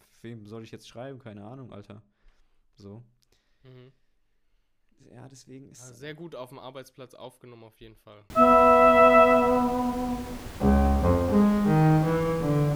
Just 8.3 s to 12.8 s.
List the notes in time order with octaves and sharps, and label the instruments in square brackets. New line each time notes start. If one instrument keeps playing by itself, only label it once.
[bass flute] B3 [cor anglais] E5
[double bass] C#2
F2
G#3
D#3
E3
D3